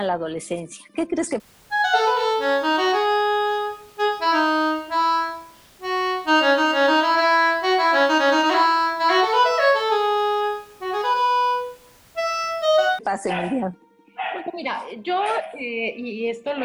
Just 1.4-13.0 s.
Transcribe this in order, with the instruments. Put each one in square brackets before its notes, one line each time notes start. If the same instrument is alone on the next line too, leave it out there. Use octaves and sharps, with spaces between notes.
[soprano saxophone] G#5
F#5
A4
B4
A4
C#4
D#4
F#4
G#4
G#4
E4
D#4
E4
F#4
D#4
C#4
D#4
C#4
D#4
E4
E4
F#4
E4
C#4
D#4
C#4
D#4
D#4
F#4
E4
E4
F#4
A4
B4
E5
C#5
A4
G#4
F#4
G#4
B4
B4
E5
D#5
F#5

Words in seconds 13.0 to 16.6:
pase, Miriam? Pues mira, yo, eh, y esto lo